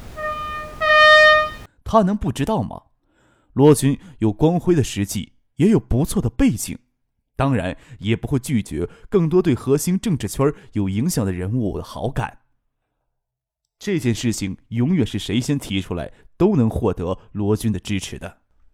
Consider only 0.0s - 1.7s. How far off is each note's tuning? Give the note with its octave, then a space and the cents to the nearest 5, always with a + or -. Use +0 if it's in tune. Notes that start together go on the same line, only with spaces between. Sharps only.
D#5 -35
D#5 -25